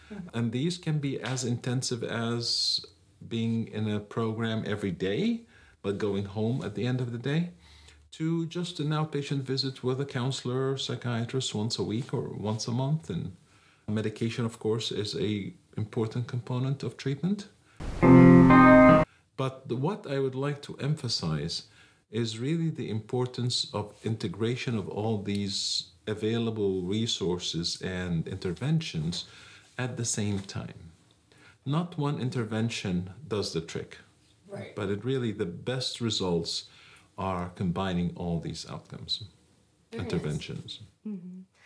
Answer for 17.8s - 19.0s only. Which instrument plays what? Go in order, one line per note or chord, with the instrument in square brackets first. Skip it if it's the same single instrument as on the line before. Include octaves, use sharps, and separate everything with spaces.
[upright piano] C3 [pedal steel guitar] F3
[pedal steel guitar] C4 D#4 C5
[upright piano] D#3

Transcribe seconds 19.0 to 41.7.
But the, what I would like to emphasize is really the importance of integration of all these available resources and interventions at the same time. Not one intervention does the trick, Right. but it really the best results are combining all these outcomes, Very nice. interventions. Mm-hmm.